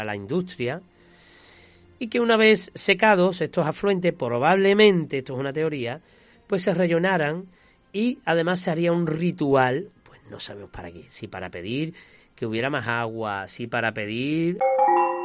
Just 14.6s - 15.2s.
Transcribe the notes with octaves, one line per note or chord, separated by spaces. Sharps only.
C5 G5
G#5
F4
B5